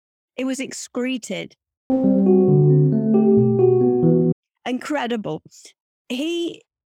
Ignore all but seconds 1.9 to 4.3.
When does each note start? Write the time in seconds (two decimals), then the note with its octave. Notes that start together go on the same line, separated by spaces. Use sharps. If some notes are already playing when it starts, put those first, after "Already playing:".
Already playing: C4
2.04 G3
2.26 F#4
2.48 D3
2.70 C4
2.92 A3
3.14 G4
3.37 B2
3.59 F#4
3.81 B3
4.03 E3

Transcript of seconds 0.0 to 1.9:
It was excreted.